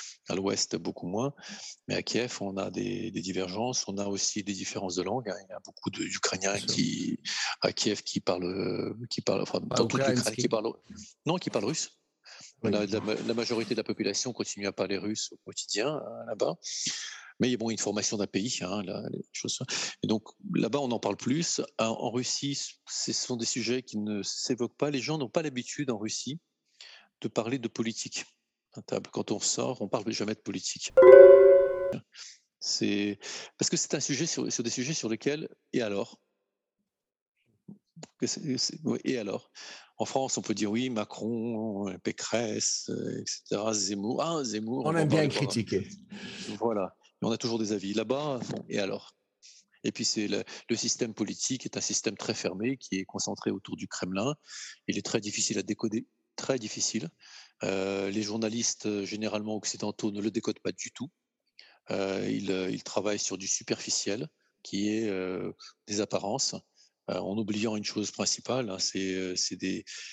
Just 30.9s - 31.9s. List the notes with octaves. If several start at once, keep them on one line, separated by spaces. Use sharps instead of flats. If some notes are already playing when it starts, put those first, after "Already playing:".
C5
F#4
G4
C#5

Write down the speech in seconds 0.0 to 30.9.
À l'ouest, beaucoup moins. Mais à Kiev, on a des, divergences. On a aussi des différences de langue. Hein. Il y a beaucoup d'Ukrainiens qui, à Kiev, qui parlent, qui parlent, enfin, dans toute l'Ukraine, qui parlent, non, qui parlent russe. La, la, majorité de la population continue à parler russe au quotidien là-bas. Mais il y a bon, une formation d'un pays, hein, les choses. Et donc là-bas, on en parle plus. En, Russie, ce sont des sujets qui ne s'évoquent pas. Les gens n'ont pas l'habitude en Russie de parler de politique. Quand on sort, on parle jamais de politique.